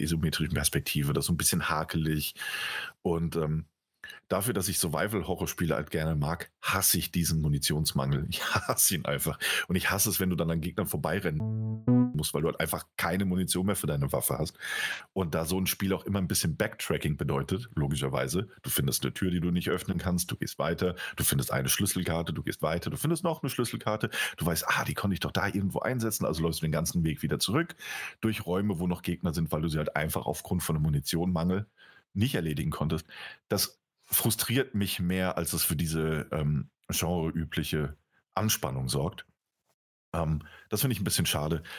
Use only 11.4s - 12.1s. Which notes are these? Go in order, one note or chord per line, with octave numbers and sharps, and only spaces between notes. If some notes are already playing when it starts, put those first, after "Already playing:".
Already playing: A2 A3
B2 B3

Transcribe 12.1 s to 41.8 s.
musst, weil du halt einfach keine Munition mehr für deine Waffe hast. Und da so ein Spiel auch immer ein bisschen Backtracking bedeutet, logischerweise, du findest eine Tür, die du nicht öffnen kannst, du gehst weiter, du findest eine Schlüsselkarte, du gehst weiter, du findest noch eine Schlüsselkarte, du weißt, ah, die konnte ich doch da irgendwo einsetzen, also läufst du den ganzen Weg wieder zurück durch Räume, wo noch Gegner sind, weil du sie halt einfach aufgrund von einem Munitionmangel nicht erledigen konntest. Das frustriert mich mehr, als es für diese ähm, genreübliche Anspannung sorgt. Ähm, das finde ich ein bisschen schade